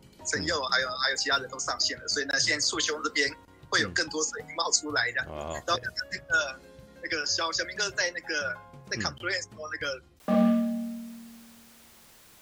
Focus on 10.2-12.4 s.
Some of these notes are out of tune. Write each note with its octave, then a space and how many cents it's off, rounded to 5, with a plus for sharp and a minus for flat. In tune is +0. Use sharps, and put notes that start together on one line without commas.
G3 -30 A#3 -10